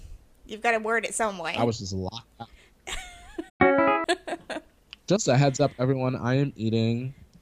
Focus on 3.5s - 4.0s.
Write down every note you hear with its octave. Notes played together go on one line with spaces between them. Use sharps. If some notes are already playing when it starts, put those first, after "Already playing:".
C#4 F#4
E4
G#4